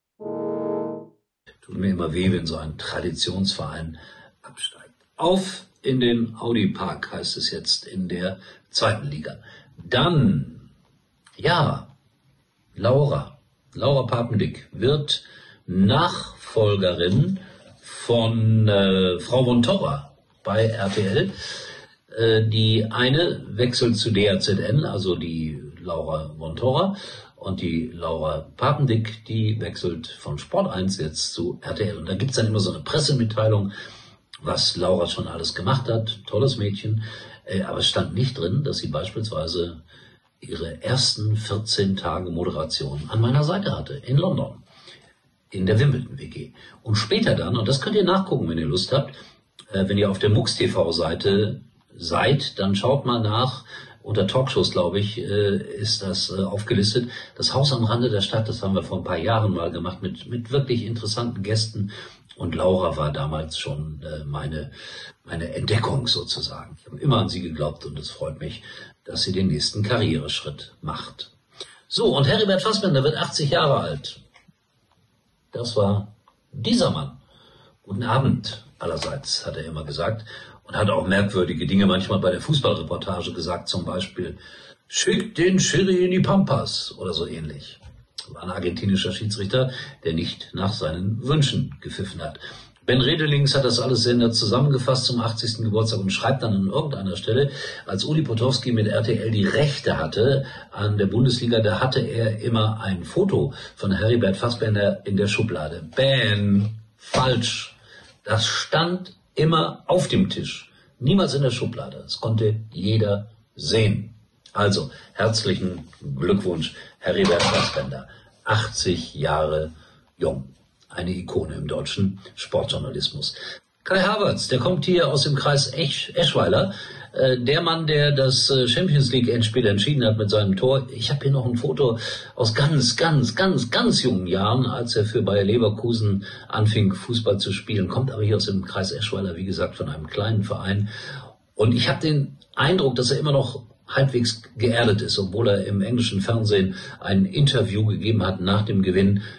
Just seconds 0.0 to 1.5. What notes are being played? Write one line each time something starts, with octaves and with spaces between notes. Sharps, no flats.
A#2 D#3 G#3 E4 G#4 A4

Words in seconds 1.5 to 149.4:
Tut mir immer weh, wenn so ein Traditionsverein absteigt. Auf in den Audi Park heißt es jetzt in der zweiten Liga. Dann, ja, Laura, Laura Papendick wird Nachfolgerin von äh, Frau von Torra bei RTL. Äh, die eine wechselt zu DRZN, also die Laura von Torra, und die Laura Papendick, die wechselt von Sport 1 jetzt zu RTL. Und da gibt's dann immer so eine Pressemitteilung, was Laura schon alles gemacht hat. Tolles Mädchen. Äh, aber es stand nicht drin, dass sie beispielsweise ihre ersten 14 Tage Moderation an meiner Seite hatte, in London, in der Wimbledon WG. Und später dann, und das könnt ihr nachgucken, wenn ihr Lust habt, äh, wenn ihr auf der MUX TV-Seite seid, dann schaut mal nach, unter Talkshows, glaube ich, äh, ist das aufgelistet. Das Haus am Rande der Stadt, das haben wir vor ein paar Jahren mal gemacht mit, mit wirklich interessanten Gästen. Und Laura war damals schon äh, meine, meine Entdeckung sozusagen. Ich habe immer an sie geglaubt und es freut mich, dass sie den nächsten Karriereschritt macht. So, und Heribert Fassbender wird 80 Jahre alt. Das war dieser Mann. Guten Abend allerseits, hat er immer gesagt und hat auch merkwürdige Dinge manchmal bei der Fußballreportage gesagt, zum Beispiel, schickt den Schiri in die Pampas oder so ähnlich. War ein argentinischer Schiedsrichter, der nicht nach seinen Wünschen gepfiffen hat. Ben Redelings hat das alles sehr nett zusammengefasst zum 80. Geburtstag und schreibt dann an irgendeiner Stelle, als Uli Potowski mit RTL die Rechte hatte an der Bundesliga, da hatte er immer ein Foto von Heribert Fassbender in der Schublade. Ben, falsch. Das stand immer auf dem Tisch, niemals in der Schublade. Das konnte jeder sehen. Also, herzlichen Glückwunsch, Heribert Fassbender. 80 Jahre jung. Eine Ikone im deutschen Sportjournalismus. Kai Havertz, der kommt hier aus dem Kreis Esch Eschweiler. Äh, der Mann, der das äh, Champions League Endspiel entschieden hat mit seinem Tor. Ich habe hier noch ein Foto aus ganz, ganz, ganz, ganz jungen Jahren, als er für Bayer Leverkusen anfing, Fußball zu spielen. Kommt aber hier aus dem Kreis Eschweiler, wie gesagt, von einem kleinen Verein. Und ich habe den Eindruck, dass er immer noch halbwegs geerdet ist, obwohl er im englischen Fernsehen ein Interview gegeben hat nach dem Gewinn